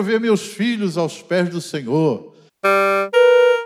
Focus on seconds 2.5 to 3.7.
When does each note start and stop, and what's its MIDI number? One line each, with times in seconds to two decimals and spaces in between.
2.64 3.02 55
3.14 3.61 70
3.14 3.52 71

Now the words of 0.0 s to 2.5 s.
ver meus filhos aos pés do Senhor.